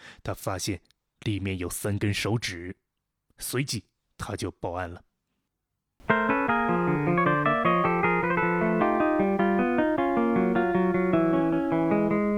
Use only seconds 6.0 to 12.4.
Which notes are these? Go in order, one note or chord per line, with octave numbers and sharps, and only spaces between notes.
A3 A#4 C5
C#4 A4 B4
A#3 G#4 A#4
F3
D3
F3
C#5
D3 C5 D5
A#3 D5 E5
F3 C#5 D#5
F3 G4 A4
F3 G#4 A#4
F3 B4
C5
A4 B4
F3
A3
D#4 F4 G4
D#4
G3
G3 F4
B3
D#4
C#4 F4
A#3
F#3
F#3 F4
F#3
F#3
E3 E4
C#4
C#4
E3
G#3
G#3